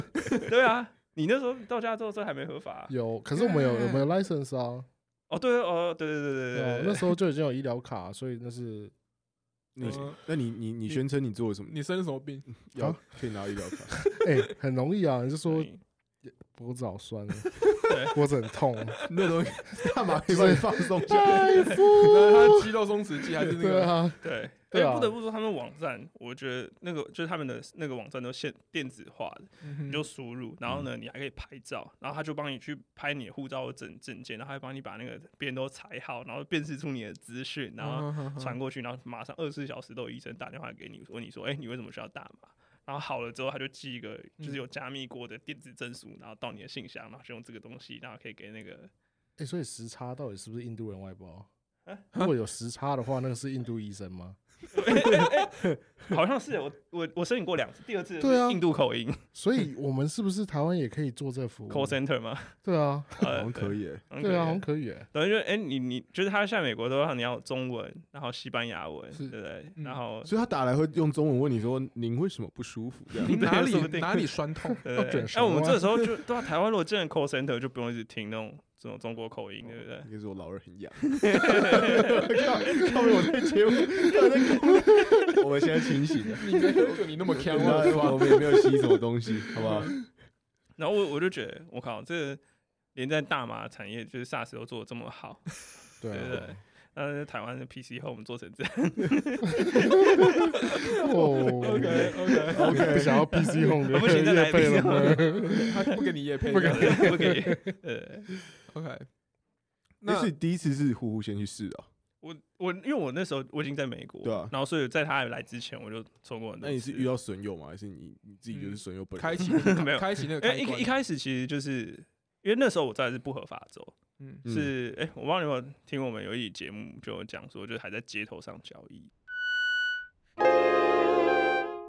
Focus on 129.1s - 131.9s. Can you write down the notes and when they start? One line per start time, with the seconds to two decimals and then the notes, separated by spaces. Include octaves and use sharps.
129.30 F#6
130.40 D2 F4 G#4 C5 D#5 G#5
131.28 G5